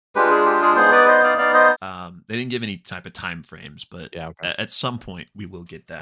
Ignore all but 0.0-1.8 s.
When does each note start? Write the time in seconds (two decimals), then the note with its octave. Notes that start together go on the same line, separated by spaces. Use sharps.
0.15 G#3 D4 F4 G4 B4
0.31 G#4
0.46 G4
0.62 G#4
0.76 B3 D#4 G#4 C5
0.92 B4 D5
1.08 C5 D#5
1.23 D5 F5
1.38 B3 D#4 D5 F5
1.54 C5 D#5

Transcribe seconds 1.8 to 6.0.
Um, they didn't give any type of time frames, but Yeah. Okay. at, at some point we will get that.